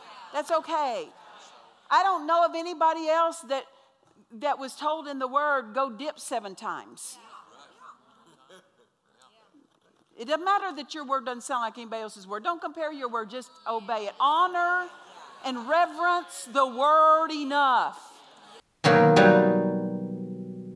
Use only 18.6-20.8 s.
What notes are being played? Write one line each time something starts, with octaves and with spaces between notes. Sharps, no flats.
B2 D#3 F#3 A#3
F#3 G3 D#4 B4